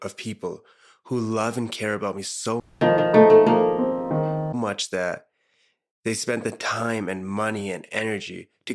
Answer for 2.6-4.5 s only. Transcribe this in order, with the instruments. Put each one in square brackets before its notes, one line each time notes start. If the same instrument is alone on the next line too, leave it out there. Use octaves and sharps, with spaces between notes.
[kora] D#3 [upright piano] F3
[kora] D#3
[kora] A3 [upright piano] D#4
[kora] A3
[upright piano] F3 [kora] A#3
[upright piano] C4
D#3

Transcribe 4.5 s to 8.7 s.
much that they spent the time and money and energy to